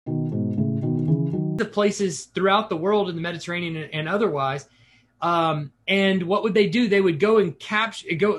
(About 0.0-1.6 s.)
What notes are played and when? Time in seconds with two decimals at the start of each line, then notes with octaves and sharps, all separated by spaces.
0.06 B2 D#3
0.32 G#2 B2
0.58 A2 C#3
0.82 B2 D#3
0.97 D#3
1.08 C#3 E3
1.33 D#3 F#3